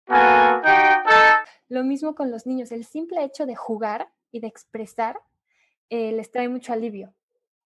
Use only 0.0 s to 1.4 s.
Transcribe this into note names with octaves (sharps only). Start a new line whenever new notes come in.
A#3 B3 F#4 A4 G#5
D#4 F#4 G4 G5
D#4 A4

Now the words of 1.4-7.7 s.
Lo mismo con los niños, el simple hecho de jugar y de expresar eh, les trae mucho alivio.